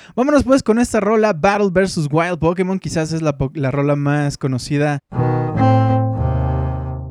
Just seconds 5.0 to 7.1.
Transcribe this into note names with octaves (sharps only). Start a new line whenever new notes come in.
B2 D#3
A2 C4
D#2 C3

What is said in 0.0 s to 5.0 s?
Vámonos pues con esta rola, Battle vs. Wild Pokémon, quizás es la, la rola más conocida